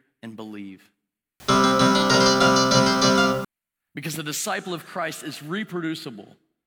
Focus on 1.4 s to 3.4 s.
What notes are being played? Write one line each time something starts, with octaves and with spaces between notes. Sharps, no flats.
C3 G3 C4
C4
C3 G3 C4
D4
C3 G3 A#4
C5
D5
C3 G3 F5
D5
C3 G3 D5
C5
C3 G3 D5
F5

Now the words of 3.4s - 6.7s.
Because the disciple of Christ is reproducible